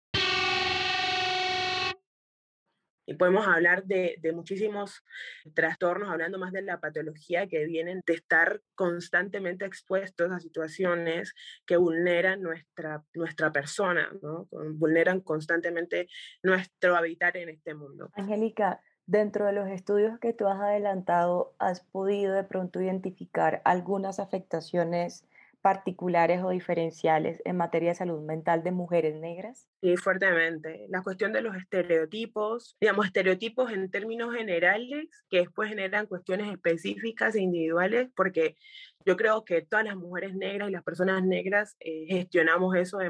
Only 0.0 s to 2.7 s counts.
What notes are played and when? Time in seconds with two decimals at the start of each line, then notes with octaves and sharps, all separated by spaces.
0.15 F#4 G4